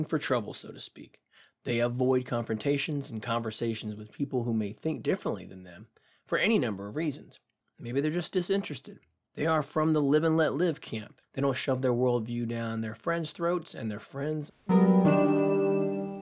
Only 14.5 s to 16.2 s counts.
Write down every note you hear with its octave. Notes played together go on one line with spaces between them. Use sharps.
F#3 G3 B3 A#4
D#3 D4 E7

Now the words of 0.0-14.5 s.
for trouble, so to speak. They avoid confrontations and conversations with people who may think differently than them for any number of reasons. Maybe they're just disinterested. They are from the live and let live camp. They don't shove their worldview down their friends' throats, and their friends